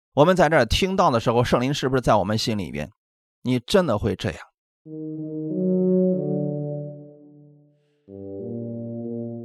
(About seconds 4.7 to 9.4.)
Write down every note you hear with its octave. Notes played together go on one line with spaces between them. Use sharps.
D#3
D#3
F#3
D3
G2
A#2
A#2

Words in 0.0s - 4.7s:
我们在这听到的时候，圣灵是不是在我们心里边？你真的会这样？